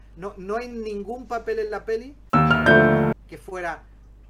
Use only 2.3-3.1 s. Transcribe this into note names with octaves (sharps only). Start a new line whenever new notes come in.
D#2 E6
F6
D3 F3 A3 G6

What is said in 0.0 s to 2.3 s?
No, no hay ningún papel en la peli